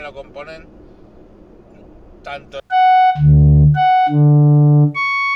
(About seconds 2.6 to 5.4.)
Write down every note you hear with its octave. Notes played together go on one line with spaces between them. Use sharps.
F#5
D2
F#5
D3
C#6